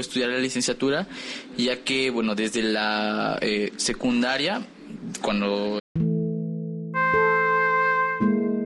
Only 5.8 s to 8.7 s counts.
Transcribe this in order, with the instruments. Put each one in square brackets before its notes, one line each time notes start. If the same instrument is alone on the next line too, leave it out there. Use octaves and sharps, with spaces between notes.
[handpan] E3 A3
[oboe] C5
[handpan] A4
G#3 A#3 E4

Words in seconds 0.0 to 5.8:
estudiar la licenciatura, ya que, bueno, desde la eh, secundaria, cuando